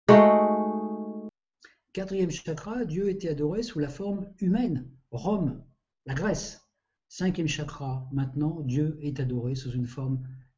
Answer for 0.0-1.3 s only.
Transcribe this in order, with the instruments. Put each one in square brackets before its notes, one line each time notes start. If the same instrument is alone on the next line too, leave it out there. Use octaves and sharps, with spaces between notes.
[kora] G#3 A3 D#4 F#4